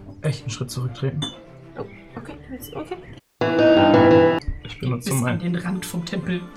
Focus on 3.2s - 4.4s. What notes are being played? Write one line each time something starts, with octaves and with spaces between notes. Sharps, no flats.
E3
D#4
G2
E3
E3